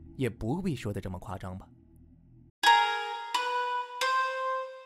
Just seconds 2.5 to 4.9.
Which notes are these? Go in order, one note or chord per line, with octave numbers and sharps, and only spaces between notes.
G#4 A#4
B4
C5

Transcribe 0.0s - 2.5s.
也不必说的这么夸张吧？